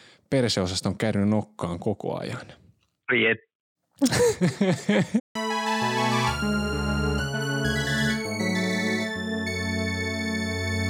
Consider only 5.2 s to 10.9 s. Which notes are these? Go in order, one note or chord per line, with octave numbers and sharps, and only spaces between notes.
A3 B5
A3 G#5
A3 A5
B2 A5
A3 C#6
A3 D6
D2 F6
G#3
D2
D3
G#3
D3
C#3 F#6
A3
F#6
C#3
D2 G#6
B6
D2
A6
A3 G#6
A3 C#7
G#2 C#7
F#3 B6
A3 A6
A3 B6
A3 B6
A3 A6
F#2
F#2
F#2 C#7
A3
A3